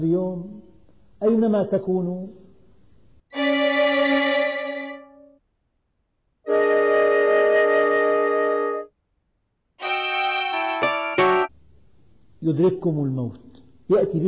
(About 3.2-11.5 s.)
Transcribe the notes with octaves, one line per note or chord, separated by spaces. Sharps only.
C#4 D5 B6
D4 G#4 A#4 D#5
F#4 D#5 G5 E6
E4 A5 C#6
D5 F6 D7
D4 F#4 C#5 E5 G5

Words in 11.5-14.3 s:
يدرككم الموت يأتي